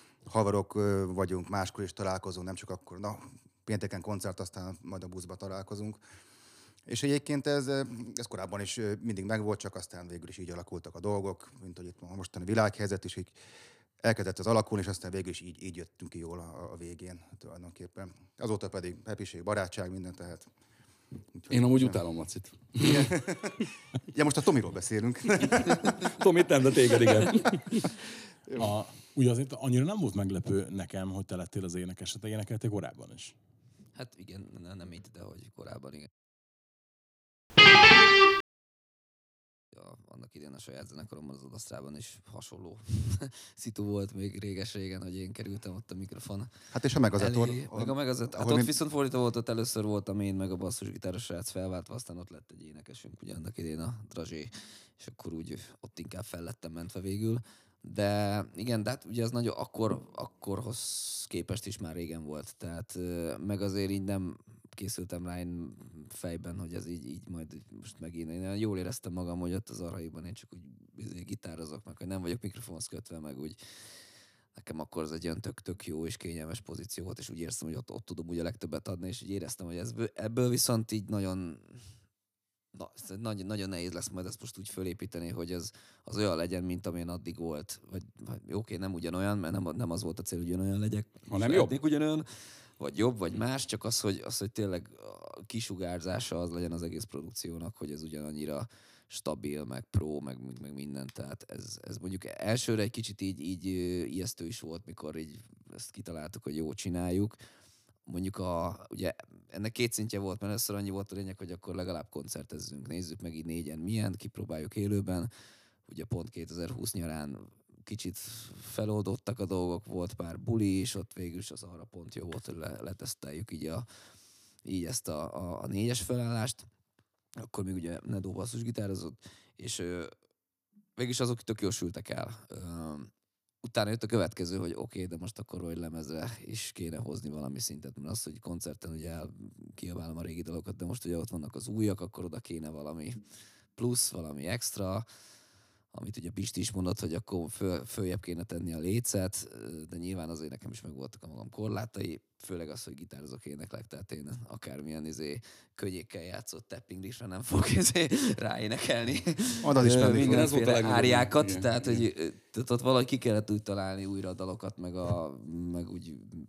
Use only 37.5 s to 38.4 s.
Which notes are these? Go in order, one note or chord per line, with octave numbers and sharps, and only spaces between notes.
G#4
G4
G#5
A4
G4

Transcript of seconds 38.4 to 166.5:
Ja, annak idén a saját zenekaromban az Odasztrában is hasonló szitu volt még réges-régen, hogy én kerültem ott a mikrofon Hát és a megazator. elé. Meg a megazet, hát ott mind- viszont fordítva volt, ott először voltam én, meg a basszusgitáros srác felváltva, aztán ott lett egy énekesünk, ugye annak idén a Drazsé, és akkor úgy ott inkább fel lettem mentve végül. De igen, de hát ugye ez nagyon akkor, akkorhoz képest is már régen volt, tehát meg azért így nem készültem rá én fejben, hogy ez így, így majd így most megint. Én jól éreztem magam, hogy ott az arhaiban én csak úgy gitározok meg, hogy nem vagyok mikrofonhoz kötve, meg úgy nekem akkor az egy olyan tök, tök jó és kényelmes pozíció volt, és úgy érztem, hogy ott, ott tudom úgy a legtöbbet adni, és úgy éreztem, hogy ez, ebből viszont így nagyon Na, ez nagyon, nagyon nehéz lesz majd ezt most úgy fölépíteni, hogy ez az olyan legyen, mint amilyen addig volt. Vagy, vagy oké, nem ugyanolyan, mert nem, nem az volt a cél, hogy ugyanolyan legyek. Hanem jobb. ugyanolyan, vagy jobb, vagy más, csak az, hogy, az, hogy tényleg a kisugárzása az legyen az egész produkciónak, hogy ez ugyanannyira stabil, meg pro, meg, meg- minden. Tehát ez, ez mondjuk elsőre egy kicsit így, így ijesztő is volt, mikor így ezt kitaláltuk, hogy jó csináljuk mondjuk a, ugye ennek két szintje volt, mert először annyi volt a lényeg, hogy akkor legalább koncertezzünk, nézzük meg így négyen milyen, kipróbáljuk élőben. Ugye pont 2020 nyarán kicsit feloldottak a dolgok, volt pár buli is, ott végül is az arra pont jó volt, hogy le, leteszteljük így a, így ezt a, a, a négyes felállást, akkor még ugye Nedó basszusgitározott, és ö, végülis azok tök jól sültek el. Utána jött a következő, hogy oké, okay, de most akkor hogy lemezre is kéne hozni valami szintet, mert az, hogy koncerten ugye kiabálom a régi dalokat, de most ugye ott vannak az újak, akkor oda kéne valami plusz, valami extra, amit ugye Pisti is mondott, hogy akkor föl, följebb kéne tenni a lécet, de nyilván azért nekem is megvoltak a magam korlátai, főleg az, hogy gitározok, éneklek, tehát én akármilyen izé, könnyékkel játszott tappinglisre nem fogok izé ráénekelni. Oda is fog. Mindenféle áriákat, Igen, tehát hogy tehát ott valahogy ki kellett úgy találni újra a dalokat, meg, a, meg, úgy,